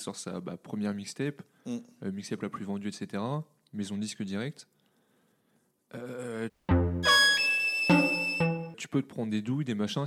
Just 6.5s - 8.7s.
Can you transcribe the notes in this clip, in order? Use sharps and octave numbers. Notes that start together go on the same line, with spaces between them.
F2 F3
B4 D5 C#6 G#6
E7
F3 C#4 D4
E3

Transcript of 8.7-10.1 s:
tu peux te prendre des douilles, des machins,